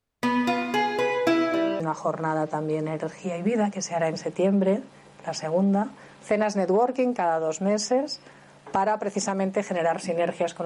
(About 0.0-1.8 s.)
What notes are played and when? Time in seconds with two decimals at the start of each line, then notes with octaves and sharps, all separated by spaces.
0.23 B3
0.47 F4
0.74 G#4
0.99 B4
1.27 E4
1.54 G3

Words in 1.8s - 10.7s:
una jornada también energía y vida que se hará en septiembre, la segunda, cenas networking cada dos meses para precisamente generar sinergias con